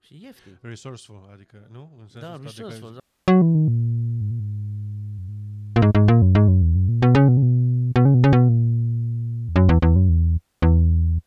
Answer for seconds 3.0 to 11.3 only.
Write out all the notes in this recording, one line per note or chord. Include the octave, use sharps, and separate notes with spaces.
F#3
E3
D#3
A#2
G#2
A#2
G#2
F#2
G#2
A#2
G#2
G#2
A#2
F#2
G#2
F#2
E2
F#2
A#2
B2
C#3
B2
C#3
B2
B2
C#3
B2
C#3
B2
A#2
E2
F#2
E2
E2
F#2
E2
E2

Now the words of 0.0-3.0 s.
și ieftin. Resourceful, adică, nu? În sensul da, adică resourceful.